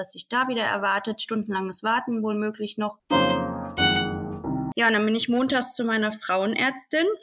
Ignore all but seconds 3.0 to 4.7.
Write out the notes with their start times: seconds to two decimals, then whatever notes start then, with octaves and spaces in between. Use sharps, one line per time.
3.11 F2 C#3 F#3 A#3 D#4 C5
3.77 F#1 F2 D#3 G#3 F#5
4.44 C2 C3 D#3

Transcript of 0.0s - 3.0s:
was sich da wieder erwartet, stundenlanges Warten wohl möglich noch.